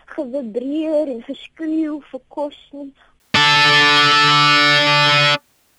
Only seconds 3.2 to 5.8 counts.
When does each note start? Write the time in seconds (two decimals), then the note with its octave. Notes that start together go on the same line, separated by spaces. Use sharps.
3.35 D4 A4